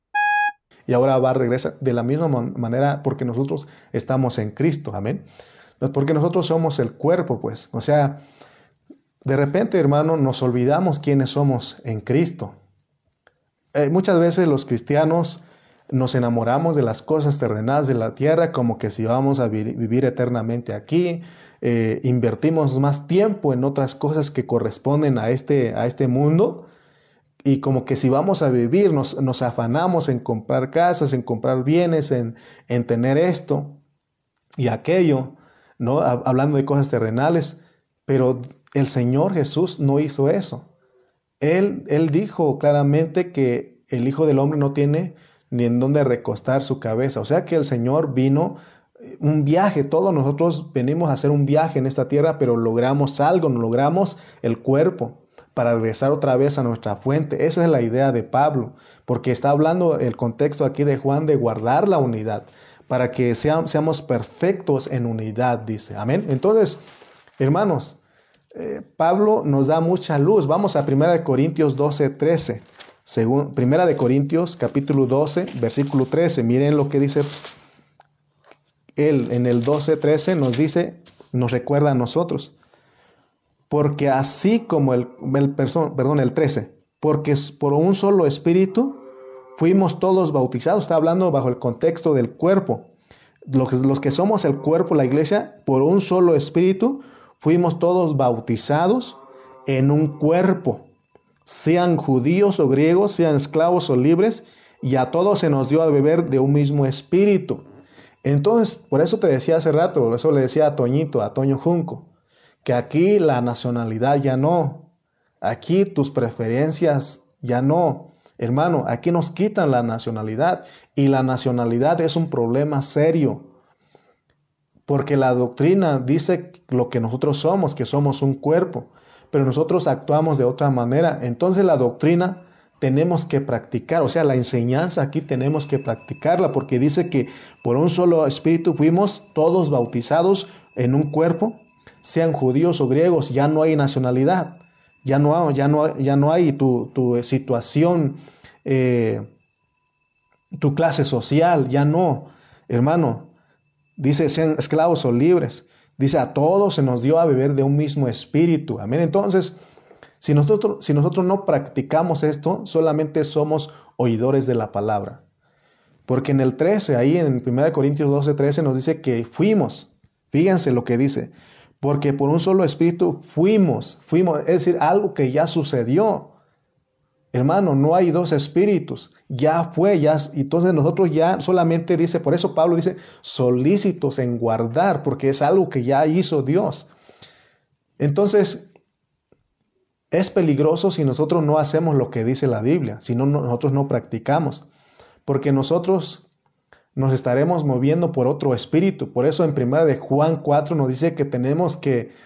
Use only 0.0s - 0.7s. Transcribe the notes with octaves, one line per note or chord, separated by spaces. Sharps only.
G#5